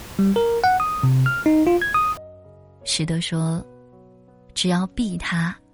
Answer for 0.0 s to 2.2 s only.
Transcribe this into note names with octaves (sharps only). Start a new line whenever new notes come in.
G3
A#4
F#5
D#6
C3
F6
D#4
F4
G#6
D#6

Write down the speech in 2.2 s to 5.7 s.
拾得说：“只要避他、